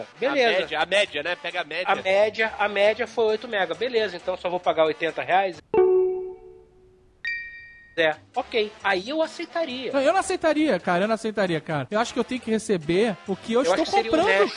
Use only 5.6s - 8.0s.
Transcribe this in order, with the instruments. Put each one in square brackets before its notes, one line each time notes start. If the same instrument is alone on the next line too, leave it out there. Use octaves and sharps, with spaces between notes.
[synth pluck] F#4 A4
A#6 D7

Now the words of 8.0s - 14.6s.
É. Ok. Aí eu aceitaria. Não, Eu não aceitaria, cara. Eu não aceitaria, cara. Eu acho que eu tenho que receber o que eu, Eu estou comprando, honesto.